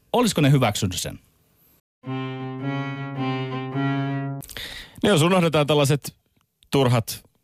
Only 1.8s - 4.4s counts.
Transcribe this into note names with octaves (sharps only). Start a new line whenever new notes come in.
C3 C4
C#3 C#4
C3 C4
C#3 C#4